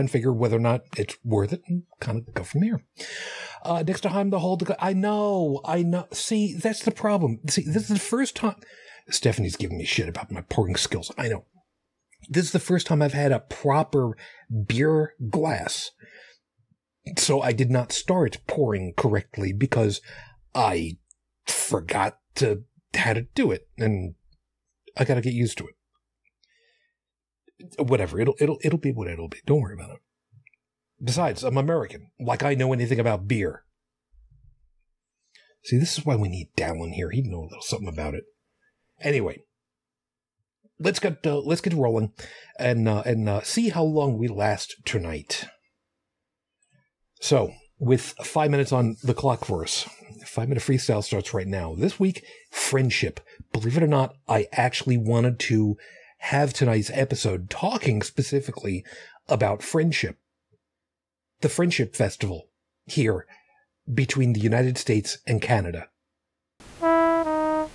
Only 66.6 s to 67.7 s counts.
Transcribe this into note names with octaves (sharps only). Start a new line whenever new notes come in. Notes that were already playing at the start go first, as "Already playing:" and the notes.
E4
D#4